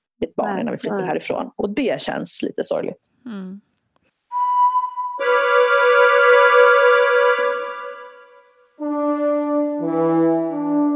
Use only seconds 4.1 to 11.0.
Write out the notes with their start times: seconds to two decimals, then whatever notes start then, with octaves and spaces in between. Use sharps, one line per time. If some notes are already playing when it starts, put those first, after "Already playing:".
4.32 B5
5.20 B4 C#5 B5 D6 F6
8.81 D4
9.80 E3
10.51 D4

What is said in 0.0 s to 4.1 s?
ett barn nej, innan vi flyttar nej. härifrån. Och det känns lite sorgligt. Mm.